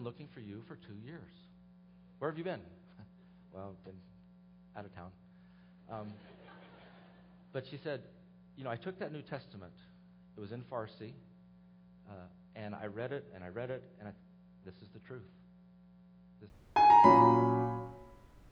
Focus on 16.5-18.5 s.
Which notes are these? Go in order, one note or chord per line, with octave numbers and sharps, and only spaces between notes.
G#5
A#5
A#2 F#3 C#4 B5